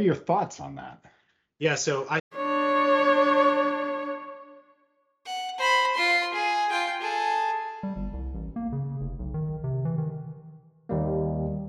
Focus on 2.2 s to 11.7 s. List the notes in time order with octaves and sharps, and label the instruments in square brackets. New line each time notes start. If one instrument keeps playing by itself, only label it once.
[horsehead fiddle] D4 C#5
[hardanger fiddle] F#5
C5 B5
F4 C6
G#4
F4 G5
G#4 A4
[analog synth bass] G3
G1
C2
A1
A#3
C#3
F1
B1
D#3
C3
E3
D#3
[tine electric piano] D#2 G3 A#3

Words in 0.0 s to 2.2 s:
your thoughts on that? Yeah, so I